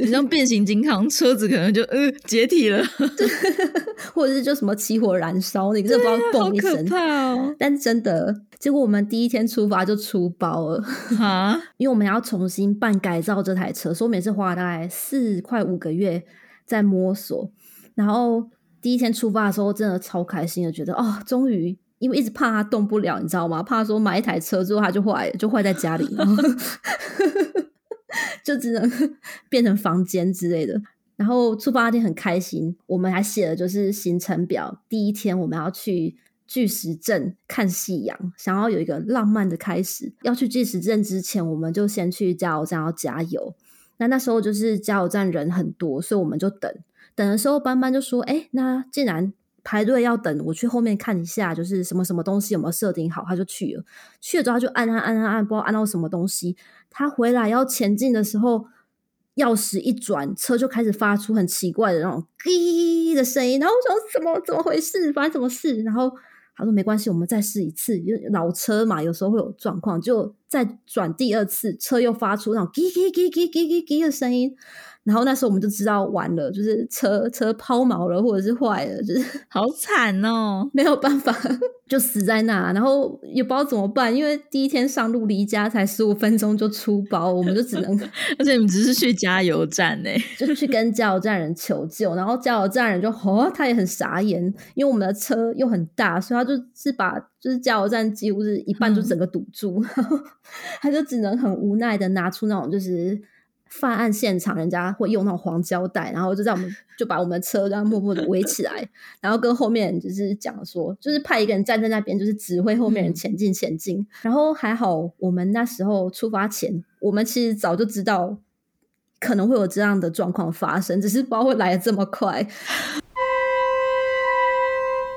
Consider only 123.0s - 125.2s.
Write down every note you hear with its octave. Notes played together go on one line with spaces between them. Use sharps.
C5 B5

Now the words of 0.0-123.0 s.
你像变形金刚，车子可能就呃解体了，或者是就什么起火燃烧，你真的不知道嘣一声。哦！但真的，结果我们第一天出发就出包了啊！因为我们要重新办改造这台车，所以每次花大概四快五个月在摸索。然后第一天出发的时候，真的超开心的，觉得哦，终于。因为一直怕他动不了，你知道吗？怕说买一台车之后他就坏，就坏在家里，就只能变成房间之类的。然后出发那天很开心，我们还写了就是行程表。第一天我们要去巨石镇看夕阳，想要有一个浪漫的开始。要去巨石镇之前，我们就先去加油站要加油。那那时候就是加油站人很多，所以我们就等。等的时候，班班就说：“哎，那既然……”排队要等，我去后面看一下，就是什么什么东西有没有设定好，他就去了。去了之后他就按按按按按，不知道按到什么东西。他回来要前进的时候，钥匙一转，车就开始发出很奇怪的那种“滴”的声音。然后我说：“怎么怎么回事？发生什么事？”然后他说：“没关系，我们再试一次。老车嘛，有时候会有状况，就再转第二次，车又发出那种‘滴滴滴滴滴滴滴’的声音。”然后那时候我们就知道完了，就是车车抛锚了，或者是坏了，就是 好惨哦，没有办法就死在那，然后也不知道怎么办，因为第一天上路离家才十五分钟就出包，我们就只能，而且你们只是去加油站呢，就是去跟加油站人求救，然后加油站人就哦，他也很傻眼，因为我们的车又很大，所以他就是把就是加油站几乎是一半就整个堵住，他就只能很无奈的拿出那种就是。犯案现场，人家会用那种黄胶带，然后就在我们 就把我们的车这样默默的围起来，然后跟后面就是讲说，就是派一个人站在那边，就是指挥后面人前进前进。然后还好，我们那时候出发前，我们其实早就知道可能会有这样的状况发生，只是不知道会来的这么快。